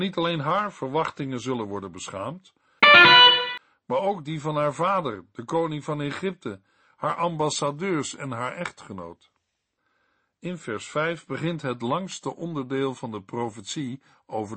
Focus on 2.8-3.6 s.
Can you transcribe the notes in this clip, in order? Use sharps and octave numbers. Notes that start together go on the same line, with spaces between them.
D5
F4
B4